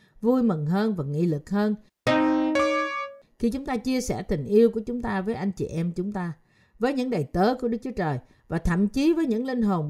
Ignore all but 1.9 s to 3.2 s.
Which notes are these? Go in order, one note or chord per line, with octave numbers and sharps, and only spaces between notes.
C4 D#4
C#5 D6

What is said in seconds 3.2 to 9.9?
khi chúng ta chia sẻ tình yêu của chúng ta với anh chị em chúng ta, với những đầy tớ của Đức Chúa Trời và thậm chí với những linh hồn